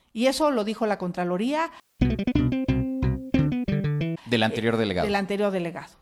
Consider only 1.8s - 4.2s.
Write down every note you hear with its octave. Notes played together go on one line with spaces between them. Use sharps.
C2 B2 B3
A3
G3
B3
C2 B2 D4
C4
C2 B2 C4
C2 B2
D2 D3 C4
B3
D2 D3 G3
D3
E3